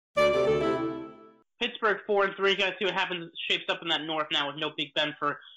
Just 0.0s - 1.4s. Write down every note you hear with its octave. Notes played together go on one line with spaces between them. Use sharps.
D2 D5
C3 A3 D5
D2 A4
C3 A3 E4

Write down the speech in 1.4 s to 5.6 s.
Pittsburgh four and three. Got to see what happens. Shapes up in that North now with no Big Ben for